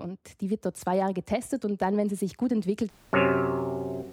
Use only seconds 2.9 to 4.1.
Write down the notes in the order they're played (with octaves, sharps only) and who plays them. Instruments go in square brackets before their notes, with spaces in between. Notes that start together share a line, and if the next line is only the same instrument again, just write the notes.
[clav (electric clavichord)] F#2 C3 C#5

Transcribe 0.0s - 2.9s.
Und die wird dort zwei Jahre getestet und dann, wenn sie sich gut entwickelt,